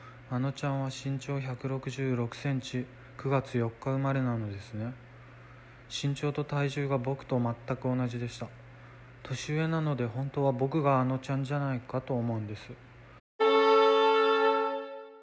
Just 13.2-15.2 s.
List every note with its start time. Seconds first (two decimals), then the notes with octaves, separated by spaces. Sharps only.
13.40 C#4 A4